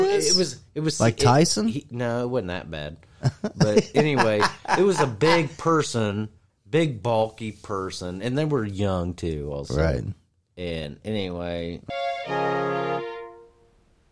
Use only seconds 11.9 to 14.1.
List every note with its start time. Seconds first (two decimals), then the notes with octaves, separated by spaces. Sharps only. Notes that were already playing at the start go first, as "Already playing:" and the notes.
Already playing: C#5 F5
12.27 C#3 F3 C#4 G#4 A#4 D#5
12.71 F4 A#4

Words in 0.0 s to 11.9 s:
this? It was it was Like it- Tyson? he- no, it wasn't that bad. But anyway, it was a big person, big bulky person, and they were young too. Also, Right. And anyway,